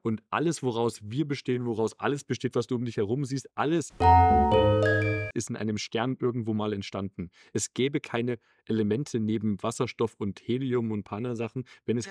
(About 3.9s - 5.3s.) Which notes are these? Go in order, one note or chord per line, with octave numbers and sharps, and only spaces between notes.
F2 A4 F#5 A#5
D2
G#2 A4 C5
D#5 G#6
D7